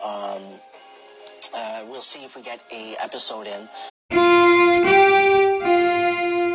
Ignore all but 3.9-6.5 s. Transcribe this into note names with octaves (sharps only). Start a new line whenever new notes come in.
F4
G4
F4